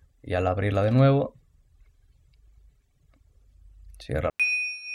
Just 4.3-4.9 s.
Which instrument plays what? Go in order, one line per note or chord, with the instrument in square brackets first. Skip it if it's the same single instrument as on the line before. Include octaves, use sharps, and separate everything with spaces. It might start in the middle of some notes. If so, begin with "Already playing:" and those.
[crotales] D#7